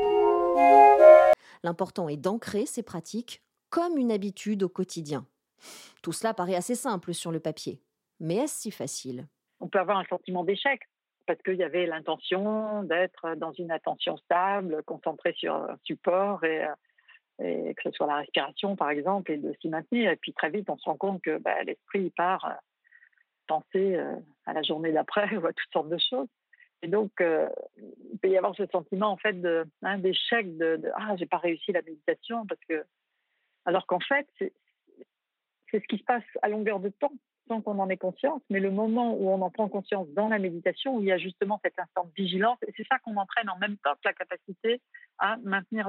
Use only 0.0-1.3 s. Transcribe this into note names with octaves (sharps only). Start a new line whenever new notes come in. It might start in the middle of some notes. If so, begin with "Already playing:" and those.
Already playing: G#4 F#5 A#5
F4
C5
C5
C#4 F5 G#5
G#4
C#5
F4 D#5 F#5
C#5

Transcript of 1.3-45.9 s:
L'important est d'ancrer ces pratiques comme une habitude au quotidien. Tout cela paraît assez simple sur le papier. Mais est-ce si facile? On peut avoir un sentiment d'échec parce qu'il y avait l'intention d'être dans une attention stable, concentrée sur un support et, et, que ce soit la respiration par exemple et de s'y maintenir. Et puis très vite, on se rend compte que bah, l'esprit part euh, penser euh, à la journée d'après ou à toutes sortes de choses. Et donc, euh, il peut y avoir ce sentiment en fait hein, d'échec, de, de, ah j'ai pas réussi la méditation parce que alors qu'en fait c'est ce qui se passe à longueur de temps qu'on en ait conscience, mais le moment où on en prend conscience dans la méditation, où il y a justement cet instant de vigilance, et c'est ça qu'on entraîne en même temps que la capacité à maintenir